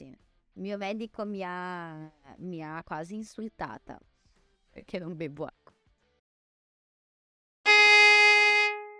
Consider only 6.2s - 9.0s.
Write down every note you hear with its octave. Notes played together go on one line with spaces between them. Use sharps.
G#4